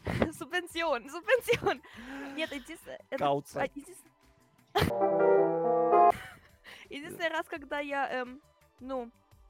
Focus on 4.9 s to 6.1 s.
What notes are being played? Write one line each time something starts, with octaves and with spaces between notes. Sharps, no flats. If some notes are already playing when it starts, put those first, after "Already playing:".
Already playing: A#2 G3
E4 G4
E3
G4 A#4
E3
A#3
F4 G#4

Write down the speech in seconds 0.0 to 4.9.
Субвенцион, субвенцион. Нет, единственное... Кауция. а, единствен-